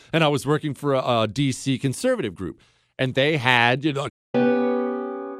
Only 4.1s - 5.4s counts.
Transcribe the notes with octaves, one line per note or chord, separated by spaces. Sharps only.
B3 C#4 G4